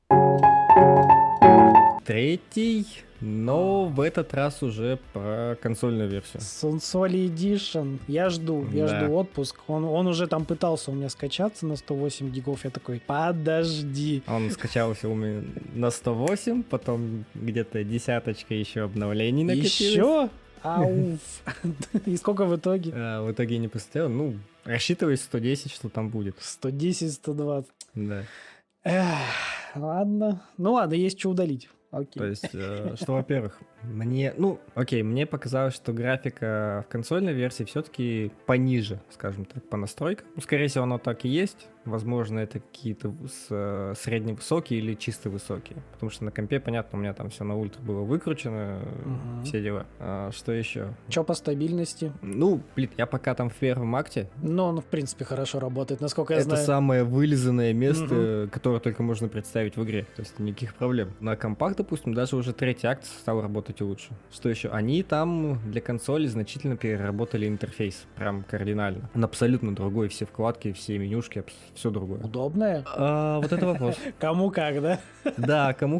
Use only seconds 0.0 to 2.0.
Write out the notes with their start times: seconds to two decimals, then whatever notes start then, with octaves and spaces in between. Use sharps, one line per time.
0.11 C#3 F#3 G#5
0.43 G#5
0.69 A5
0.76 C#3 F#3 G#5
0.97 G#5
1.09 A5
1.42 A2 F#3 G#5
1.58 G#5
1.75 A5